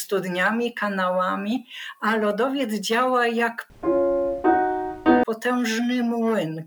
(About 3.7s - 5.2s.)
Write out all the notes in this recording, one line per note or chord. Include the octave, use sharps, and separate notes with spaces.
C#4 F4
D#4 F#4
B3 D#4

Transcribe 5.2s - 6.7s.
potężny młyn,